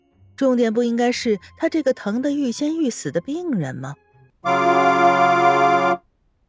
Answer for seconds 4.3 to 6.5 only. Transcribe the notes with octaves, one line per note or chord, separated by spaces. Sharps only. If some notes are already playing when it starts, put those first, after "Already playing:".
C#3 F#3 F4 F5 D6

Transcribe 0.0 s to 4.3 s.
重点不应该是他这个疼得欲仙欲死的病人吗？